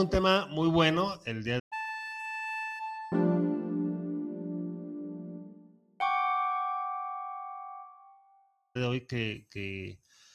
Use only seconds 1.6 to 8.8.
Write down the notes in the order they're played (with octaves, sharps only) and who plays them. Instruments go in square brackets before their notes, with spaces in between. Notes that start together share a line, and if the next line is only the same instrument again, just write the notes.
[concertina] A5
[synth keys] F3 G3 A3 A#3 D4
[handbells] F#5 G5 C#6 D6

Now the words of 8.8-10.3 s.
de hoy que, que